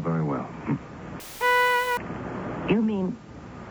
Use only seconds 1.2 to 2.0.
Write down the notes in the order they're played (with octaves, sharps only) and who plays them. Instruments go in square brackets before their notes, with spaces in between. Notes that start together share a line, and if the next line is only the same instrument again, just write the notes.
[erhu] B4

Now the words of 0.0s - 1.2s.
very well.